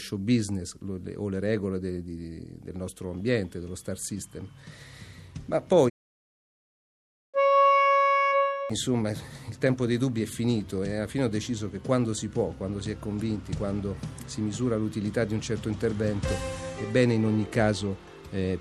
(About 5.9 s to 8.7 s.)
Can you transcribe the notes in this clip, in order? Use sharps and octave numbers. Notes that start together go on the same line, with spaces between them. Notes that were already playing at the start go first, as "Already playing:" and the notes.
C#5